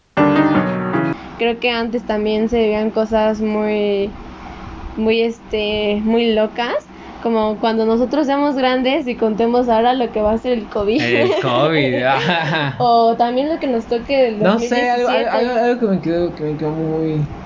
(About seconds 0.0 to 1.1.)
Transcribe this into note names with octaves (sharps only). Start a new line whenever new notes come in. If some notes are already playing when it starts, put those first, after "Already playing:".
D#2 D3 G3 D4
D#4
B1 B2 F#3
C#3 E3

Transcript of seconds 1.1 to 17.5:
Creo que antes también se veían cosas muy, muy este, muy locas. Como cuando nosotros seamos grandes y contemos ahora lo que va a ser el COVID. El COVID. o también lo que nos toque del no sé, algo, 2017. algo, algo que me quedó, que me quedó muy,